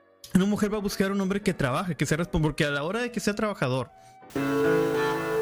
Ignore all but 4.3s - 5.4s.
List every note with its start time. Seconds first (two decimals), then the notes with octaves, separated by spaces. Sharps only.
4.35 A2 C#3
4.64 A2 E3
4.94 B2
5.14 A2